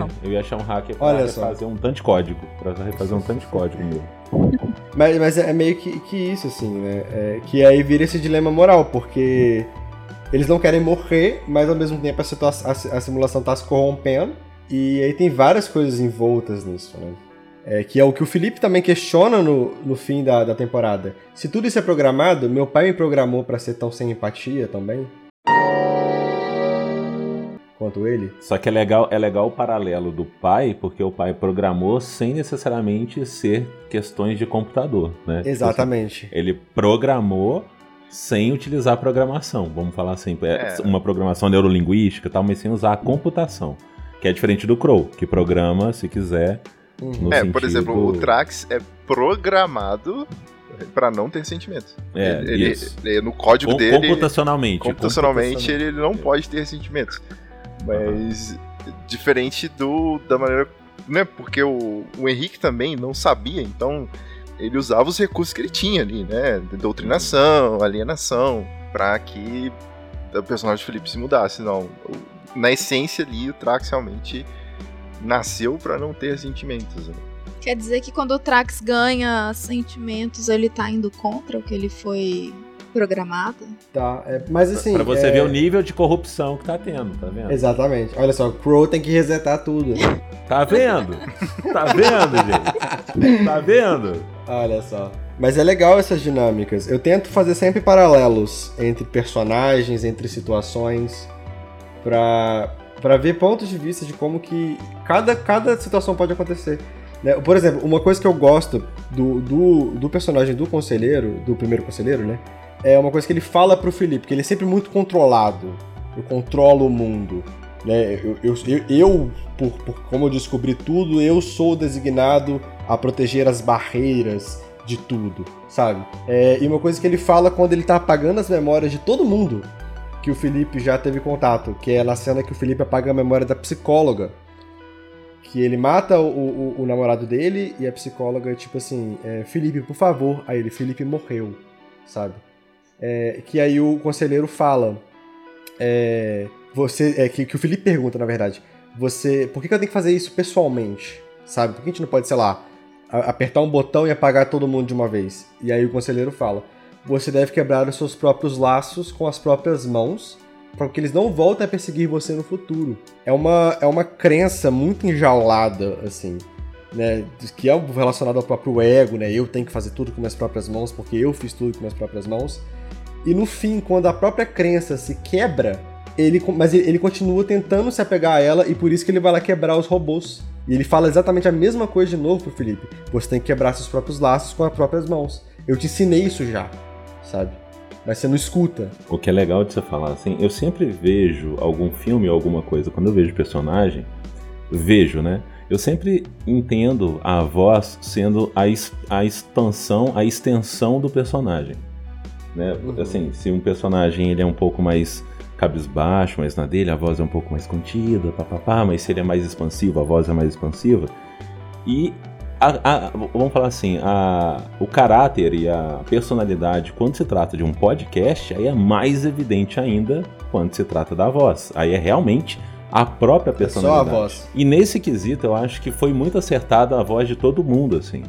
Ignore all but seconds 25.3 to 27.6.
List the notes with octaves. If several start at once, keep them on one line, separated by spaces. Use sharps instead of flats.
D2 F#3 G3 E4 G4 A#4 A#5
D#2 G3 D#4 C#5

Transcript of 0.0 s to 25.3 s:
Não. Eu ia achar um hacker pra Olha só. fazer um tanto de código. Pra refazer um tanto de código meu. Mas, mas é meio que, que isso, assim, né? É, que aí vira esse dilema moral, porque eles não querem morrer, mas ao mesmo tempo a, situa- a, a simulação tá se corrompendo. E aí tem várias coisas envoltas nisso, né? É, que é o que o Felipe também questiona no, no fim da, da temporada. Se tudo isso é programado, meu pai me programou pra ser tão sem empatia também